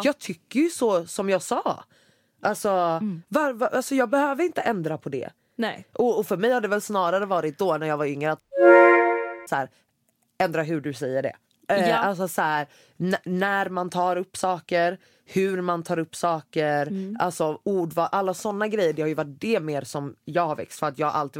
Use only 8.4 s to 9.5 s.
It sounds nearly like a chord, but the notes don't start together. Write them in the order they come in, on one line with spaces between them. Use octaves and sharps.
C#5 F4 A#4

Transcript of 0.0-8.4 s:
Jag tycker ju så som jag sa. Alltså, Mm. var, var, alltså jag behöver inte ändra på det. Nej. Och, och för mig har det väl snarare varit då när jag var yngre att